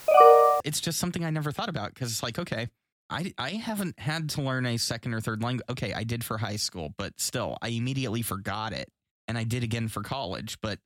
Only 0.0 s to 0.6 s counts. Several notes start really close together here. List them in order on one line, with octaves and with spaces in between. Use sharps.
D#5 D5 F#5 D6 A#4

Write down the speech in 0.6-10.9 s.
it's just something I never thought about because it's like, okay, I, I haven't had to learn a second or third language. Okay, I did for high school, but still, I immediately forgot it. And I did again for college, but